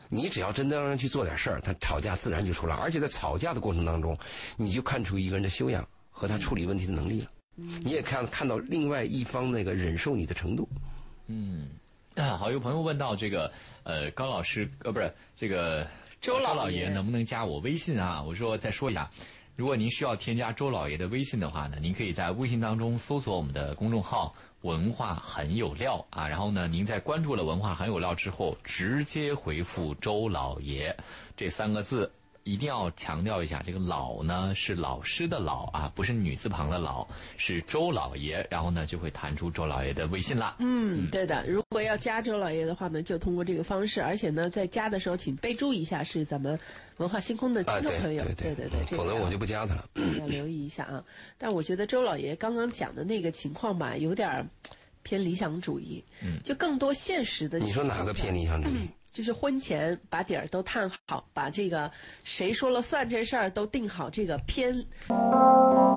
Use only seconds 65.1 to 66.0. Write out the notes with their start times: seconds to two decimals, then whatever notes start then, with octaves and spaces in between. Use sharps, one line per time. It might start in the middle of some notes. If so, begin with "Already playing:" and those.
Already playing: C3 G3 A#3
65.32 C4
65.71 C3 G3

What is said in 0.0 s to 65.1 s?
你只要真的让人去做点事儿，他吵架自然就出来。而且在吵架的过程当中，你就看出一个人的修养和他处理问题的能力了。你也看看到另外一方那个忍受你的程度。嗯，啊，好，有朋友问到这个，呃，高老师，呃，不是这个周老爷老爷能不能加我微信啊？我说再说一下，如果您需要添加周老爷的微信的话呢，您可以在微信当中搜索我们的公众号“文化很有料”啊，然后呢，您在关注了“文化很有料”之后，直接回复“周老爷”这三个字。一定要强调一下，这个“老”呢是老师的“老”啊，不是女字旁的“老”，是周老爷。然后呢，就会弹出周老爷的微信啦。嗯，对的。如果要加周老爷的话呢，就通过这个方式，而且呢，在加的时候请备注一下是咱们文化星空的听众朋友。对对对，否则我就不加他了。要留意一下啊。但我觉得周老爷刚刚讲的那个情况吧，有点偏理想主义，嗯就更多现实的。你说哪个偏理想主义？就是婚前把底儿都探好，把这个谁说了算这事儿都定好，这个偏。